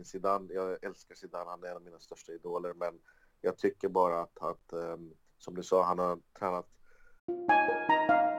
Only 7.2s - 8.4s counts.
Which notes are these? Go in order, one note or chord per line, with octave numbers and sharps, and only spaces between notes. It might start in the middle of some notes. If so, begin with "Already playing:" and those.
F4
D#4 G#5
A#4
D#4 A#5
D#4 F5